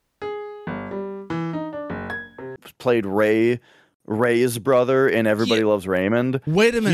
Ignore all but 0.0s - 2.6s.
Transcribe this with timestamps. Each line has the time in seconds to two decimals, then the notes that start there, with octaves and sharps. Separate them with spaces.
0.22 G#4
0.67 G1
0.91 G3
1.30 E3
1.53 D#4
1.73 D4
1.90 F#1
2.10 G#6
2.39 C3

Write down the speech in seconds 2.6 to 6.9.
played Ray, Ray's brother in Everybody Yeah. Loves Raymond. Wait a minute.